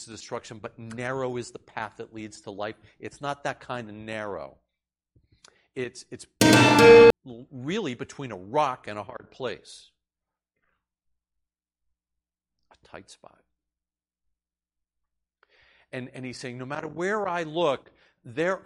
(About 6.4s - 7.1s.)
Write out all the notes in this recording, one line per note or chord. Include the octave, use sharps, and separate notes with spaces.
D#4
B2 D4
A#3